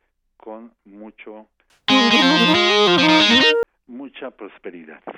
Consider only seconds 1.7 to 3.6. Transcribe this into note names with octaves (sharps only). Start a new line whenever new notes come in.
G#3 C4
A#3
G#3 A#3
D#4
F3 C4
D#4
A#3
D#4
G#3 F4
G#4
F3 F4
F3 C4
D#4
F3
G#3
A#3
D#4
C4
D#4
A#4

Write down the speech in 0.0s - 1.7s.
con mucho